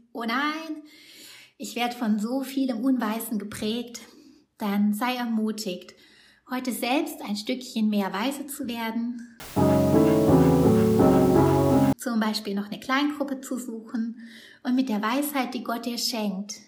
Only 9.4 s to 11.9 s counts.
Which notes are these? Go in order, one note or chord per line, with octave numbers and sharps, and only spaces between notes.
F#2 C#3 G#3 D#4
D#3 A3 C#4 E4 A4
E2 C#3 E3 C4 F#4
A2 F#3 A3
C#2 C#3 F#3 C4 D#4
F#2 C#3 F#3 C#4 E4
C#3 G#3 C4